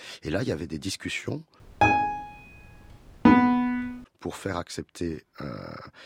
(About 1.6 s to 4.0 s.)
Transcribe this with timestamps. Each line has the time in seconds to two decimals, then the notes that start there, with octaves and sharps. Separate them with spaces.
1.81 G#5
3.25 B3